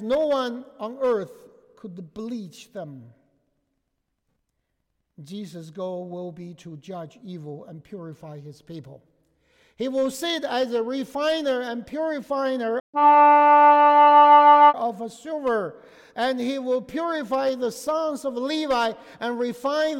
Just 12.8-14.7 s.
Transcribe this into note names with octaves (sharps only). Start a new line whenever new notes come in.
D4